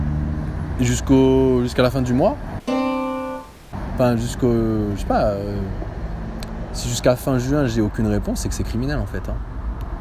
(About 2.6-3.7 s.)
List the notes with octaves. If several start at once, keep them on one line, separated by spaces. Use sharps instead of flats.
C4 D4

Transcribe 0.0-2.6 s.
jusqu'au jusqu'à la fin du mois,